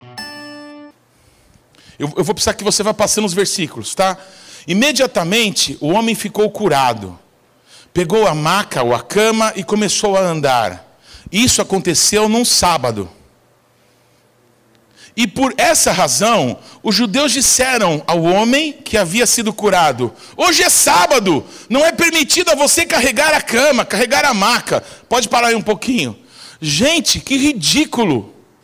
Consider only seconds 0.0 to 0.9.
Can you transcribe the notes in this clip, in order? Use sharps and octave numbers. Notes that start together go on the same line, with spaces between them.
B2
D4 A5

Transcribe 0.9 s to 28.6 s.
Eu, eu vou precisar que você vá passando os versículos, tá? Imediatamente o homem ficou curado, pegou a maca ou a cama e começou a andar. Isso aconteceu num sábado. E por essa razão, os judeus disseram ao homem que havia sido curado: Hoje é sábado, não é permitido a você carregar a cama, carregar a maca. Pode parar aí um pouquinho. Gente, que ridículo.